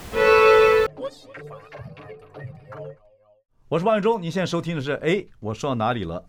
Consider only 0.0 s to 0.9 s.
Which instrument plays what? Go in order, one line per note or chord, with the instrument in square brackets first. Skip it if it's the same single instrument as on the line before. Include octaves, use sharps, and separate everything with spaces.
[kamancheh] A4 [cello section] B4 C#5